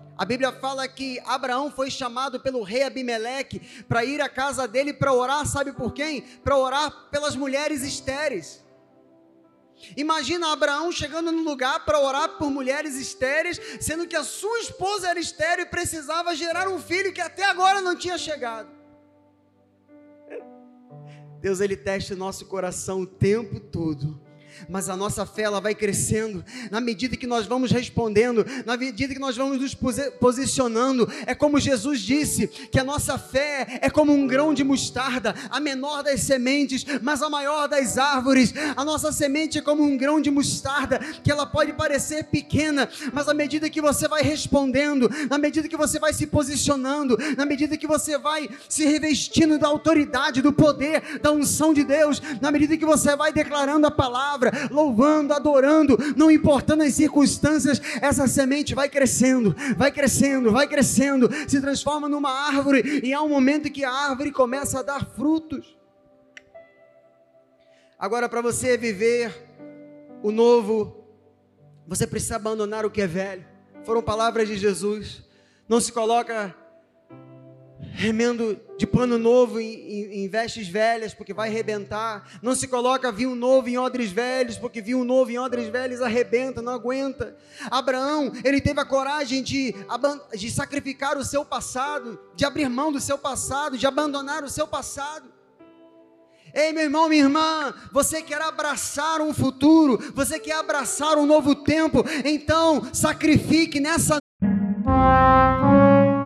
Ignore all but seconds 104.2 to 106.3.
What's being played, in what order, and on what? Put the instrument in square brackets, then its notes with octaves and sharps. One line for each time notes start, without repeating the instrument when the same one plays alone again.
[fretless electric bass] G3 G#3 A#3
[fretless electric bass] B1 F2 [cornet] C4
[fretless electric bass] A#2 G3 G#3 [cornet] C#4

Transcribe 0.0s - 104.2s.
a Bíblia fala que Abraão foi chamado pelo rei Abimeleque para ir à casa dele para orar, sabe por quem? Para orar pelas mulheres estéreis. Imagina Abraão chegando no lugar para orar por mulheres estéreis, sendo que a sua esposa era estéril e precisava gerar um filho que até agora não tinha chegado. Deus ele testa o nosso coração o tempo todo mas a nossa fé ela vai crescendo na medida que nós vamos respondendo, na medida que nós vamos nos posicionando. É como Jesus disse que a nossa fé é como um grão de mostarda, a menor das sementes, mas a maior das árvores. A nossa semente é como um grão de mostarda, que ela pode parecer pequena, mas à medida que você vai respondendo, na medida que você vai se posicionando, na medida que você vai se revestindo da autoridade, do poder, da unção de Deus, na medida que você vai declarando a palavra, louvando, adorando, não importando as circunstâncias, essa semente vai crescendo, vai crescendo, vai crescendo, se transforma numa árvore, e há um momento que a árvore começa a dar frutos. Agora, para você viver o novo, você precisa abandonar o que é velho. Foram palavras de Jesus. Não se coloca remendo de pano novo em, em, vestes velhas, porque vai arrebentar. Não se coloca vinho novo em odres velhos, porque vinho novo em odres velhos arrebenta, não aguenta. Abraão, ele teve a coragem de, de sacrificar o seu passado, de abrir mão do seu passado, de abandonar o seu passado. Ei, meu irmão, minha irmã, você quer abraçar um futuro, você quer abraçar um novo tempo, então sacrifique nessa